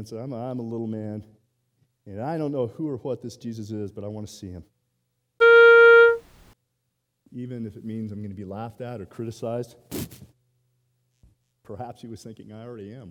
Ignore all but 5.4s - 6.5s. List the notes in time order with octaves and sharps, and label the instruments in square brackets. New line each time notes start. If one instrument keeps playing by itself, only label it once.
[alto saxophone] A#4